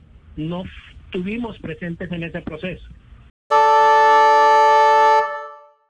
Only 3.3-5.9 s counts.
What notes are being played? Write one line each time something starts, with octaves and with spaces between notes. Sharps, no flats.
A4 D5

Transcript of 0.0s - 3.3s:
no estuvimos presentes en ese proceso.